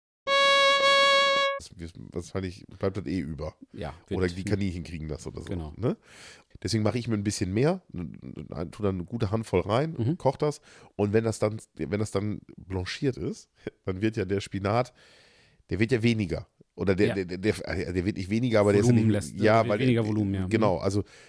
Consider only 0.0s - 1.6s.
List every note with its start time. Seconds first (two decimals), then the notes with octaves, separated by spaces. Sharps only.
0.28 C#5
0.82 C#5